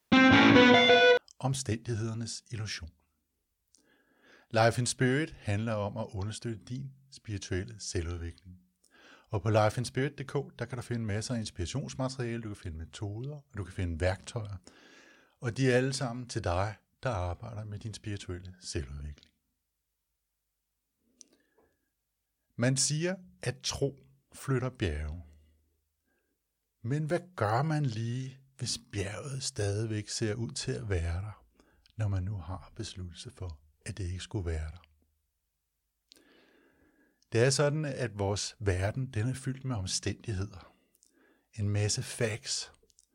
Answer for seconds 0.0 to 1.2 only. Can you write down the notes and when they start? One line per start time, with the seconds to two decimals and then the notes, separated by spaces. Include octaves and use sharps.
0.13 C4
0.31 A2 C#4
0.55 B3 B4
0.74 F5
0.89 B4